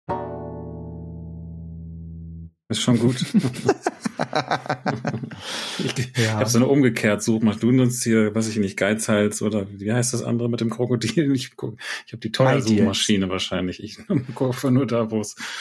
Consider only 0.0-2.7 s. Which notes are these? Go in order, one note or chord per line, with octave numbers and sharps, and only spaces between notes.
E2 A#2 A3 D4 F#4 A#5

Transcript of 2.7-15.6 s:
Ist schon gut. ich ja. habe so eine umgekehrt Suchmaschine. Du nutzt hier, was ich nicht, Geizhals oder wie heißt das andere mit dem Krokodil? Ich, ich habe die teure Suchmaschine wahrscheinlich. Ich kaufe nur da, wo es